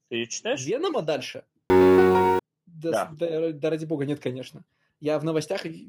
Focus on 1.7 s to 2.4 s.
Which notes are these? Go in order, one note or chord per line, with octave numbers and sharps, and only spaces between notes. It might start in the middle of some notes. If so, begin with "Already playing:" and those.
Already playing: F#2 F#3 F#4 A#4
C#4
F#4
A#4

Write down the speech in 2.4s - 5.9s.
Да, да. Да, да ради бога, нет, конечно. Я в новостях